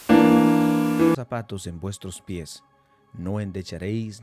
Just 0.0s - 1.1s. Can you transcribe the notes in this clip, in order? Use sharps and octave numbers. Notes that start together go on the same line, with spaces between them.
E3 A#3 D4
E3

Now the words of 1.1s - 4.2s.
zapatos en vuestros pies. No endecharéis